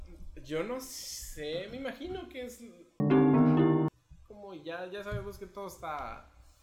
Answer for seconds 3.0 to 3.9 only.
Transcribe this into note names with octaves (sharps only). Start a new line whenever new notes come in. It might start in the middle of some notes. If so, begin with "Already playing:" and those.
Already playing: D3 D#3 G#3
C4 D#4 G4
D#3 B3
E4 G4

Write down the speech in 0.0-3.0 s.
Yo no sé, me imagino que es